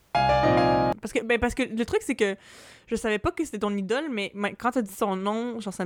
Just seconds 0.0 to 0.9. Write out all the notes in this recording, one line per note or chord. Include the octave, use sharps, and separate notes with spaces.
C2 F5 G#5
D5
A#2 F3 C4 D#4 D#5
F5 G#5